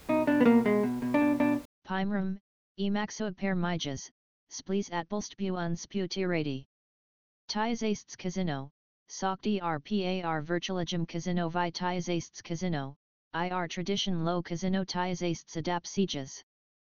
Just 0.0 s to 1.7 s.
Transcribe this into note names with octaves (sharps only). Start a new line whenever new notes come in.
B2 D#4
B2 D4
B3
B2 A#3
B2 G#3
B2
B2
D4
B2
B2 D4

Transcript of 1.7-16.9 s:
pimrum, emaxo per mijas, splees atbolstbu unsputirati. Tizasts casino, Sokti RPAR virtualigum casino vi tizasts casino, IR tradition lo casino tizasts adap sieges.